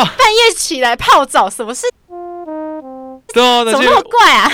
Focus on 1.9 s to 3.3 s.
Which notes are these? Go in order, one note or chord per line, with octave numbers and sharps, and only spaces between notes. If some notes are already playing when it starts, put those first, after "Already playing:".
F4
D#4
C4